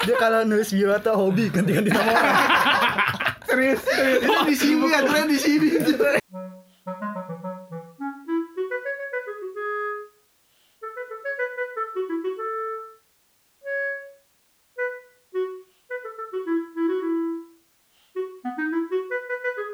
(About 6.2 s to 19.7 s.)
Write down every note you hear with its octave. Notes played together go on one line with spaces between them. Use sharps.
F#3
F#3
G#3
F#3
E3
F#3
E3
C#4
E4
F#4
B4
C#5
C#5
B4
G#4
F#4
G#4
A4
B4
A4
C#5
B4
B4
A4
F#4
E4
F#4
A4
C#5
B4
F#4
B4
A4
A4
F#4
E4
E4
F#4
E4
F#4
B3
D#4
E4
F#4
B4
B4
B4
G#4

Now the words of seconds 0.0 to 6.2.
Dia kalau nulis bio atau hobi ganti-ganti nama orang. serius, serius. Ini di sini aturan di sini.